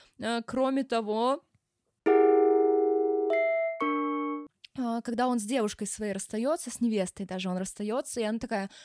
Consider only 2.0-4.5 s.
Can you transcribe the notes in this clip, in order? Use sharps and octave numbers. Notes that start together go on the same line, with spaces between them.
E4 G4 G#4 A#4 F#5
E5 C7
D4 A#4 C#6 C#7